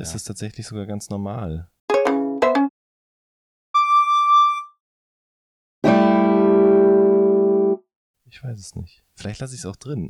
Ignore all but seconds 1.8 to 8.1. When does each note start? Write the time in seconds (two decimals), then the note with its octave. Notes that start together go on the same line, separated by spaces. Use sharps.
1.90 G#4 C#5
2.05 C#3 E3
2.42 B3 C5 E5
2.55 C#4
3.74 D6
5.84 G3 A3 E4 G4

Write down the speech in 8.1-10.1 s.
Ich weiß es nicht. Vielleicht lasse ich es auch drin.